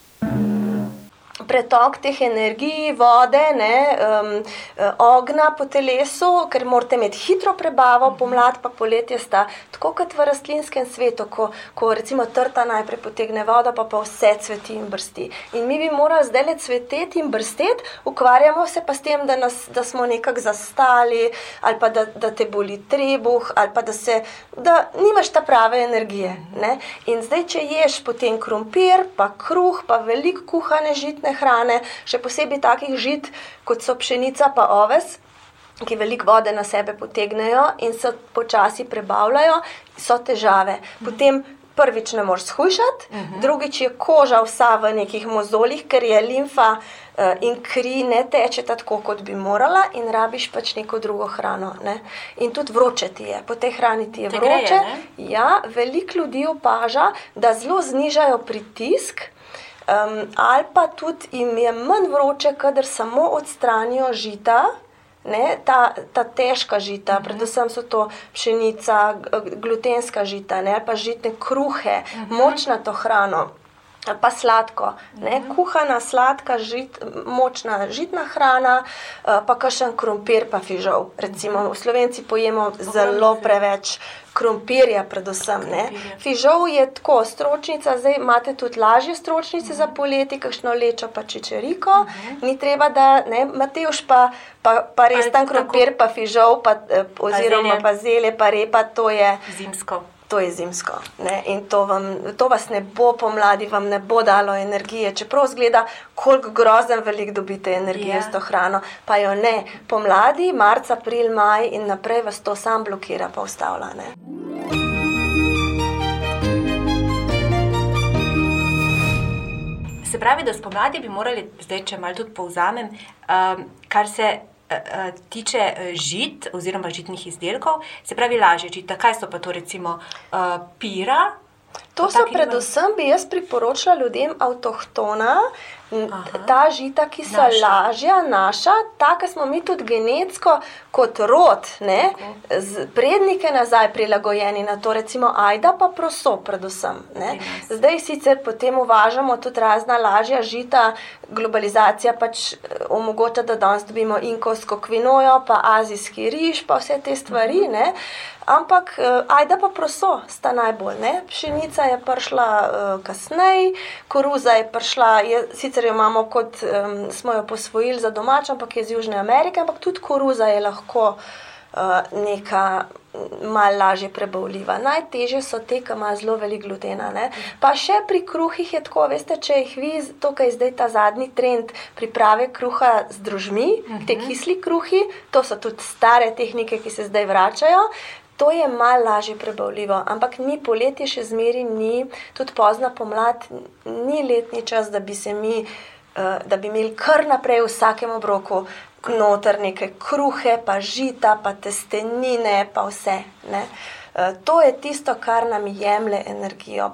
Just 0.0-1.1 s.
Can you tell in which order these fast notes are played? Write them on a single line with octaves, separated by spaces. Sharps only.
A3 D4 B2 G#3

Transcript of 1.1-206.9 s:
pretok teh energij, vode, ne, um, ognja po telesu, ker morate imeti hitro prebavo, pomlad pa poletje sta tako kot v rastlinskem svetu, ko, ko recimo trta najprej potegne vodo, pa pa vse cveti in brsti. In mi bi morali zdaj le cveteti in brsteti, ukvarjamo se pa s tem, da, nas, da smo nekako zastali, ali pa da, da te boli trebuh, ali pa da, se, da nimaš ta prave energije. Ne. In zdaj, če ješ potem krompir, pa kruh, pa veliko kuhane žitne, žitne hrane, še posebej takih žit, kot so pšenica pa oves, ki veliko vode na sebe potegnejo in se počasi prebavljajo, so težave. Potem prvič ne moreš shujšati, uh mhm. -huh. drugič je koža vsa v nekih mozolih, ker je limfa uh, in kri ne teče tako, kot bi morala, in rabiš pač neko drugo hrano. Ne? In tudi vroče ti je, po tej hrani ti je vroče. Greje, ja, veliko ljudi opaža, da zelo znižajo pritisk. Um, ali pa tudi jim je manj vroče, kadar samo odstranijo žita, ne, ta, ta težka žita, uh mhm. -huh. predvsem so to pšenica, glutenska žita, ne, pa žitne kruhe, uh mhm. -huh. močna to hrano pa sladko, ne? Mhm. kuhana, sladka, žit, močna žitna hrana, eh, pa kakšen krompir, pa fižol. Recimo, v Slovenci pojemo zelo preveč krompirja, predvsem. Fižol je tako, stročnica, zdaj imate tudi lažje stročnice za poletje, kakšno lečo, pa čičeriko, uh mhm. -huh. ni treba, da ne, Mateoš pa, pa, pa res tam krompir, pa fižol, pa, eh, oziroma pa zele, pa repa, to je zimsko to je zimsko. Ne? In to, vam, to vas ne bo pomladi, vam ne bo dalo energije. Čeprav zgleda, koliko grozen velik dobite energije yeah. s ja. to hrano, pa jo ne. Pomladi, marca, april, maj in naprej vas to sam blokira, pa ustavlja. Ne? Se pravi, da spomladi bi morali, zdaj če malo tudi povzamem, um, kar se tiče uh, žit oziroma žitnih izdelkov, se pravi lažje žita. Kaj so pa to recimo uh, pira? To so predvsem, bi jaz priporočila ljudem avtohtona, Aha. ta žita, ki so naša. lažja, naša, tako smo mi tudi genetsko, kot rod, prednike nazaj prilagojeni na to, recimo ajda, pa proso, predvsem. Zdaj sicer potem uvažamo tudi razna lažja žita, globalizacija pač eh, omogoča, da danes dobimo inkovsko kvinojo, pa azijski riž, pa vse te stvari. Ne? Ampak eh, ajda pa proso sta najbolj. Ne? Pšenica je prišla uh, kasneje, koruza je prišla, je, sicer jo imamo kot um, smo jo posvojili za domač, ampak je iz Južne Amerike, ampak tudi koruza je lahko uh, neka malo lažje prebavljiva. Najtežje so te, ki imajo zelo veliko glutena. Ne? Pa še pri kruhih je tako, veste, če jih vi, to, kar je zdaj ta zadnji trend priprave kruha z družmi, uh -huh. te mhm. kisli kruhi, to so tudi stare tehnike, ki se zdaj vračajo. To je malo lažje prebavljivo, ampak ni poletje še zmeri, ni tudi pozna pomlad, ni letni čas, da bi se mi, uh, da bi imeli kar naprej v vsakem obroku noter neke kruhe, pa žita, pa testenine, pa vse. Ne? Eh, to je tisto, kar nam jemlje energijo.